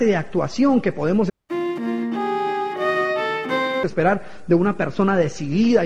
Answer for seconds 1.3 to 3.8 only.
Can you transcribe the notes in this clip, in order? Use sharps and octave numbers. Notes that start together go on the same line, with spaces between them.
F4
A#3 F4
G4 G#4
F#4 D#5
A4
C4 C5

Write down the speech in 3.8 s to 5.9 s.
esperar de una persona decidida